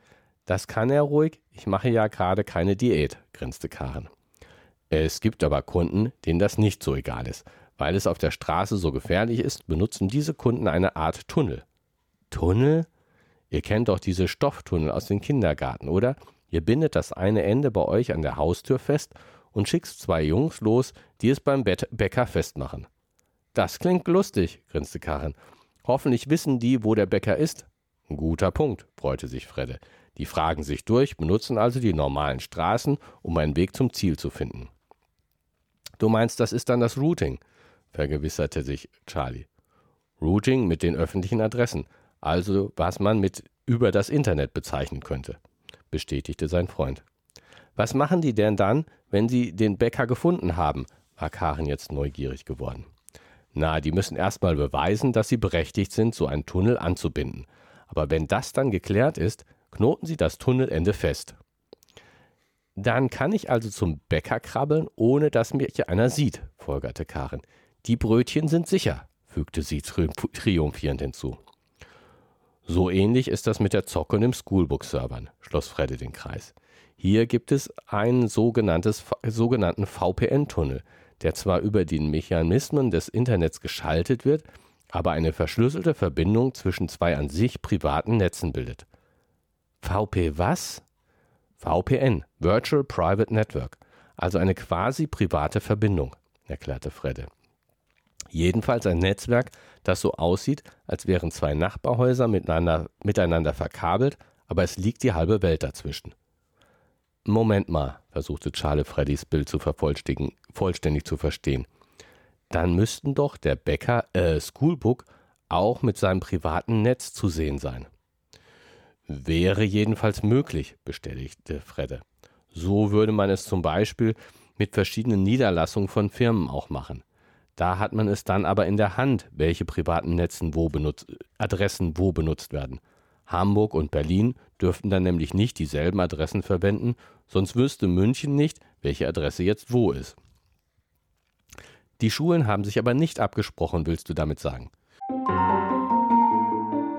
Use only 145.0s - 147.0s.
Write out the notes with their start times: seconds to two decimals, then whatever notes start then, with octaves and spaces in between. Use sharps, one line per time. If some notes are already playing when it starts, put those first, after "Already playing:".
Already playing: G5
145.09 C4
145.26 F#2 C6
145.38 A#5
145.49 G3 A5
145.69 C4 C6
145.90 A#3 A#5
146.10 A#3 A#5
146.22 A5
146.31 A2 A#5
146.52 A2
146.72 D4